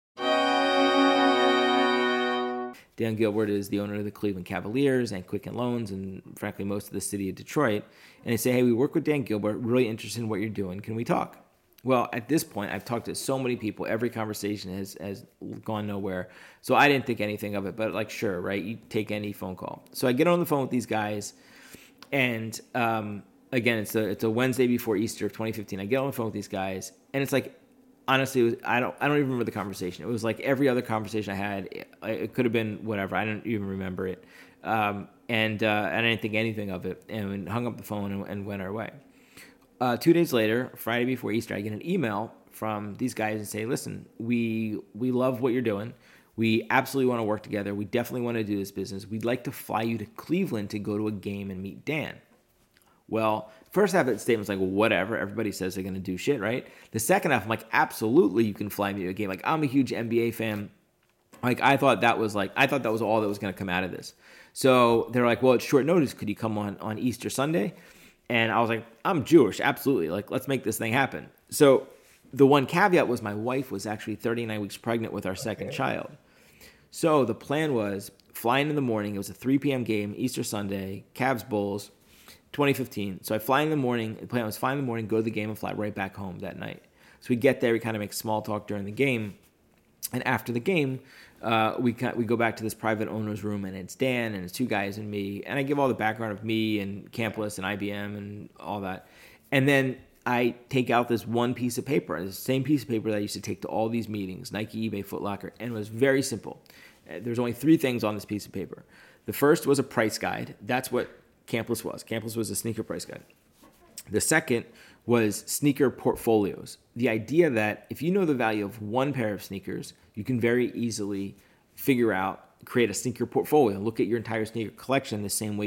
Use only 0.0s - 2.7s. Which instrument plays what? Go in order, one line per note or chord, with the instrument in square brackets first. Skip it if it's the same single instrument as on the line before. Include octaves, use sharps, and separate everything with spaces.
[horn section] B2 F#4 [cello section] C#4 [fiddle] D#5 G5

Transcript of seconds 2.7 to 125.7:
Dan Gilbert is the owner of the Cleveland Cavaliers and Quicken Loans, and frankly, most of the city of Detroit." And they say, "Hey, we work with Dan Gilbert. Really interested in what you're doing. Can we talk?" Well, at this point, I've talked to so many people. Every conversation has has gone nowhere. So I didn't think anything of it. But like, sure, right? You take any phone call. So I get on the phone with these guys, and um, again, it's a it's a Wednesday before Easter of 2015. I get on the phone with these guys, and it's like honestly, was, I don't I don't even remember the conversation. It was like every other conversation I had. It, it could have been whatever. I don't even remember it, um, and uh, I didn't think anything of it. And hung up the phone and, and went our way. Uh, two days later, Friday before Easter, I get an email from these guys and say, "Listen, we we love what you're doing. We absolutely want to work together. We definitely want to do this business. We'd like to fly you to Cleveland to go to a game and meet Dan." Well, first half of the statement's like, whatever. Everybody says they're going to do shit, right? The second half, I'm like, absolutely, you can fly me to a game. Like, I'm a huge NBA fan. Like, I thought that was like, I thought that was all that was going to come out of this. So they're like, well, it's short notice. Could you come on on Easter Sunday? And I was like, I'm Jewish, absolutely. Like, let's make this thing happen. So the one caveat was my wife was actually 39 weeks pregnant with our second okay. child. So the plan was flying in the morning. It was a 3 p.m. game, Easter Sunday, Cavs Bulls, 2015. So I fly in the morning. The plan was fly in the morning, go to the game, and fly right back home that night. So we get there, we kind of make small talk during the game, and after the game, uh, we we go back to this private owner's room, and it's Dan and it's two guys and me, and I give all the background of me and Campless and IBM and all that, and then I take out this one piece of paper, the same piece of paper that I used to take to all these meetings, Nike, eBay, Foot Locker, and it was very simple. Uh, there's only three things on this piece of paper. The first was a price guide. That's what Campless was. Campless was a sneaker price guide. The second was sneaker portfolios. The idea that if you know the value of one pair of sneakers, you can very easily figure out, create a sneaker portfolio, look at your entire sneaker collection the same way